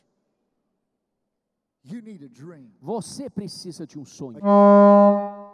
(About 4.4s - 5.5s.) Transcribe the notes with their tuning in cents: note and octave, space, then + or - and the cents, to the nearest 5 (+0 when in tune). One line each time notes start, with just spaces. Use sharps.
G#3 -40